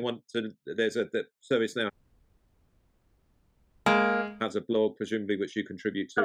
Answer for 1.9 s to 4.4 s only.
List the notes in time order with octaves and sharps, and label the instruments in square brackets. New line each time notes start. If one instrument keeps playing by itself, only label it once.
[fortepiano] G#3 [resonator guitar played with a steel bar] A#3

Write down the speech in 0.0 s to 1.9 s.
want to there's a that ServiceNow